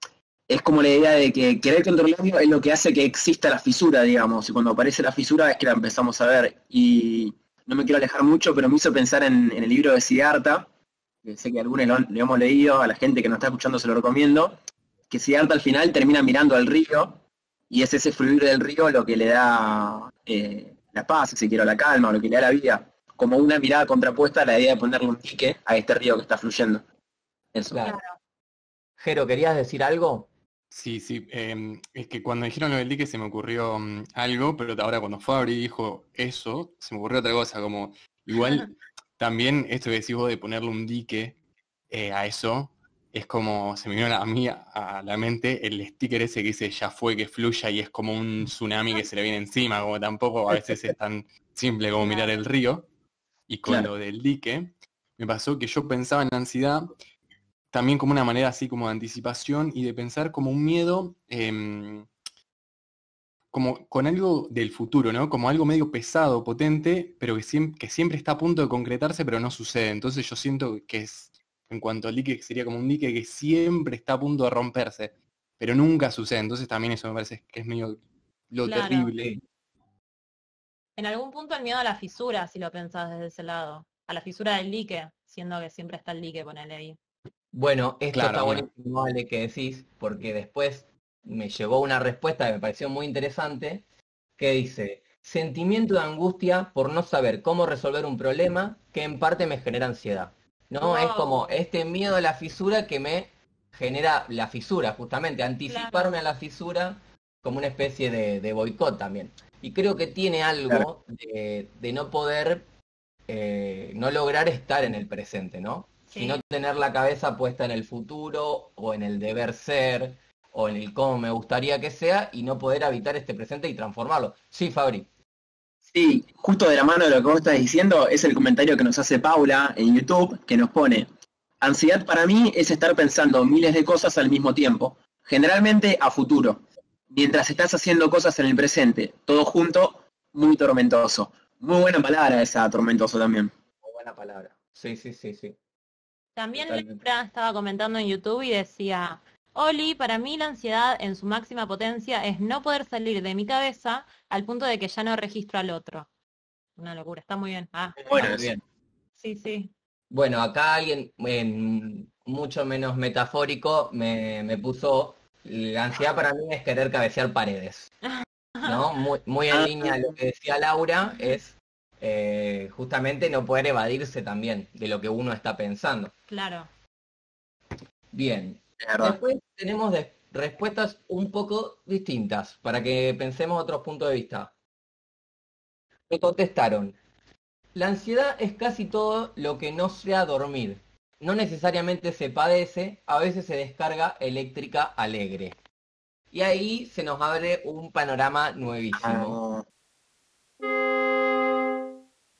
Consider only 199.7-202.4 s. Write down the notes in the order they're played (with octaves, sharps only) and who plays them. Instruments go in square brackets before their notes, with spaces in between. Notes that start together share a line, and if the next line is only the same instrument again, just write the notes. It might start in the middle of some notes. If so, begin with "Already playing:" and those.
[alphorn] C4 [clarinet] G#4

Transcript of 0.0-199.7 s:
es como la idea de que querer controlarlo es lo que hace que exista la fisura, digamos, y cuando aparece la fisura es que la empezamos a ver. Y no me quiero alejar mucho, pero me hizo pensar en, el libro de Siddhartha, que sé que algunos lo, hemos leído, a la gente que nos está escuchando se lo recomiendo, que Siddhartha al final termina mirando al río, y es ese fluir del río lo que le da... Eh, la paz, si quiero, la calma, o lo que le da la vida, como una mirada contrapuesta a la idea de ponerle un dique a este río que está fluyendo. Eso. Claro. Jero, ¿querías decir algo? Sí, sí, em, es que cuando dijeron lo del dique se me ocurrió mm, algo, pero ahora cuando Fabri dijo eso, se me ocurrió otra cosa, como igual también esto que decís vos de ponerle un dique eh, a eso, es como, se me vino a mí a la mente el sticker ese que dice ya fue, que fluya y es como un tsunami que se le viene encima, como tampoco a veces es tan simple como mirar el río. Y con lo del dique, me pasó que yo pensaba en la ansiedad también como una manera así como de anticipación y de pensar como un miedo, em, como con algo del futuro, ¿no? Como algo medio pesado, potente, pero que siempre, que siempre está a punto de concretarse, pero no sucede. Entonces yo siento que es en cuanto al dique, sería como un dique que siempre está a punto de romperse, pero nunca sucede. Entonces también eso me parece que es medio lo terrible. En algún punto el miedo a la fisura, si lo pensás desde ese lado, a la fisura del dique, siendo que siempre está el dique, ponele ahí. Bueno, esto está buenísimo, vale, que decís, porque después me llevó una respuesta que me pareció muy interesante, que dice, sentimiento de angustia por no saber cómo resolver un problema que en parte me genera ansiedad. ¿No? Es como este miedo a la fisura que me genera la fisura, justamente, anticiparme a la fisura como una especie de, boicot también. Y creo que tiene algo de, no poder, eh, no lograr estar en el presente, ¿no? Sino tener la cabeza puesta en el futuro o en el deber ser o en el cómo me gustaría que sea y no poder habitar este presente y transformarlo. Sí, Fabri. Sí, justo de la mano de lo que vos estás diciendo es el comentario que nos hace Paula en YouTube, que nos pone, ansiedad para mí es estar pensando miles de cosas al mismo tiempo, generalmente a futuro, mientras estás haciendo cosas en el presente, todo junto, muy tormentoso. Muy buena palabra esa, tormentoso también. Muy buena palabra. Sí, sí, sí, sí. También Lepra estaba comentando en YouTube y decía, Oli, para mí la ansiedad en su máxima potencia es no poder salir de mi cabeza al punto de que ya no registro al otro. Una locura, está muy bien. Ah, bueno, bien. Sí, sí. Bueno, acá alguien mucho menos metafórico me, puso, la ansiedad para mí es querer cabecear paredes. ¿No? Muy, muy en línea lo que decía Laura, es eh, justamente no poder evadirse también de lo que uno está pensando. Claro. Bien, Después tenemos respuestas un poco distintas para que pensemos otros puntos de vista. Me contestaron, la ansiedad es casi todo lo que no sea dormir. No necesariamente se padece, a veces se descarga eléctrica alegre. Y ahí se nos abre un panorama nuevísimo.